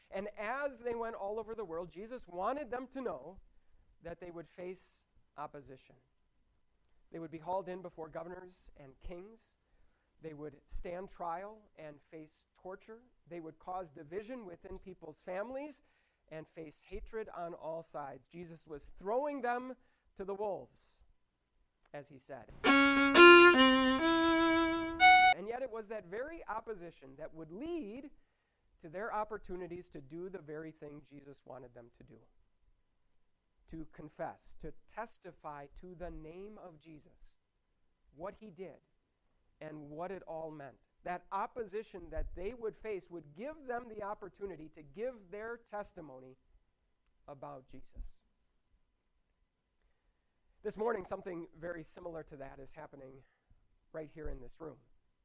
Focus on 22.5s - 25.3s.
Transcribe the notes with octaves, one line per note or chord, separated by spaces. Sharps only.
C#4
F4
C4
E4
F#5